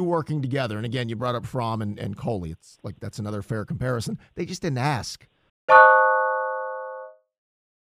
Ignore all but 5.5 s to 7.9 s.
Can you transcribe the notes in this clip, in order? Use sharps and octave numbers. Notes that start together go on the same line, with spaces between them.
C5 D#5 A5 C#6 D#6 F#6